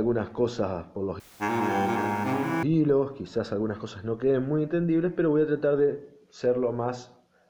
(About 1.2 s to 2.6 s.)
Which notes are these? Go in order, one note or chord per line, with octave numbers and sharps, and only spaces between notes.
G#2
A#2
G#2
G2
A#2
G#2
C3
C#3
E3